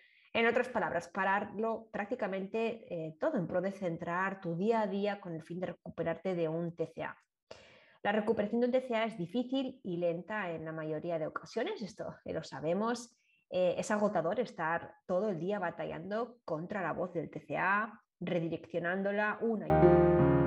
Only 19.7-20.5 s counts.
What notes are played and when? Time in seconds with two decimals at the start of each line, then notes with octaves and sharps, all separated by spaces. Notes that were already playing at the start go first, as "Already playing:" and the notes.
Already playing: D#2 F3 D#4 F4 G4
19.82 F3
20.19 C#3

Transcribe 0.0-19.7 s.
En otras palabras, pararlo prácticamente eh, todo en pro de centrar tu día a día con el fin de recuperarte de un TCA. La recuperación de un TCA es difícil y lenta en la mayoría de ocasiones, esto lo sabemos. Eh, es agotador estar todo el día batallando contra la voz del TCA, redireccionándola una